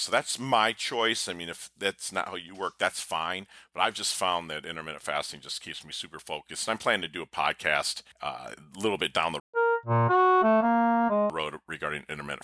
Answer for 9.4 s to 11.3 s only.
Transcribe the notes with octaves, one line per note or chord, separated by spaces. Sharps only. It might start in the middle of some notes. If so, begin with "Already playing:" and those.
A#4
A#2
F#4
A3
A#3
G#3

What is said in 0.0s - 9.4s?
So that's my choice. I mean, if that's not how you work, that's fine. But I've just found that intermittent fasting just keeps me super focused. I'm planning to do a podcast uh, a little bit down the